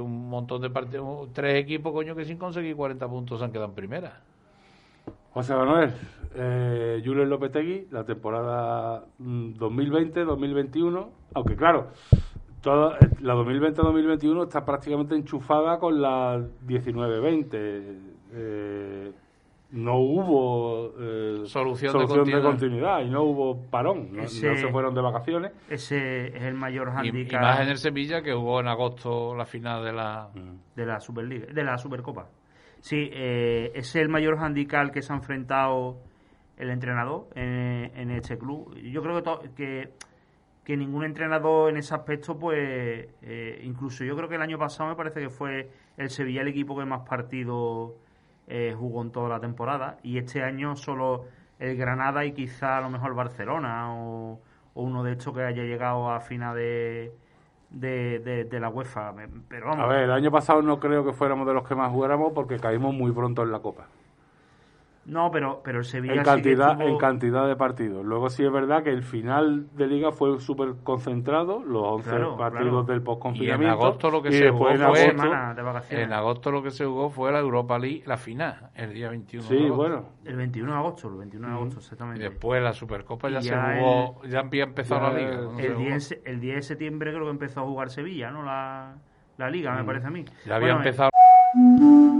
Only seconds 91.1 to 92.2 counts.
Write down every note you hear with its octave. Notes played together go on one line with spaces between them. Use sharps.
F#5
B3
D4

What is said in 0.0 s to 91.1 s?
un montón de partidos, tres equipos, coño, que sin conseguir 40 puntos se han quedado en primera. José Manuel, eh, Julio Lopetegui, la temporada 2020-2021, mm, aunque claro, toda, la 2020-2021 está prácticamente enchufada con la 19-20. Eh, no hubo eh, solución, de, continuidad. y no hubo parón, no, se fueron de vacaciones. Ese es el mayor handicap. Y, más en el Sevilla que hubo en agosto la final de la de la Superliga, de la Supercopa. Sí, eh, ese es el mayor handicap que se ha enfrentado el entrenador en, este club. Yo creo que, que, que ningún entrenador en ese aspecto, pues, eh, incluso yo creo que el año pasado me parece que fue el Sevilla el equipo que más partidos eh, jugó en toda la temporada y este año solo el Granada y quizá a lo mejor Barcelona o, uno de estos que haya llegado a final de, de, la UEFA. Pero vamos. A ver, el año pasado no creo que fuéramos de los que más jugáramos porque caímos muy pronto en la Copa. No, pero, pero el Sevilla en cantidad, en cantidad de partidos. Luego sí es verdad que el final de liga fue súper concentrado, los 11 partidos del postconfinamiento. Y en agosto lo que se jugó fue en agosto lo que se jugó fue la Europa League, la final, el día 21 sí, de agosto. bueno. El 21 de agosto, el 21 de agosto, exactamente. Y después la Supercopa ya, se jugó, ya había empezado la liga. El, día, el día de septiembre creo que empezó a jugar Sevilla, ¿no? La la liga, me mm. parece a mí. Ya había empezado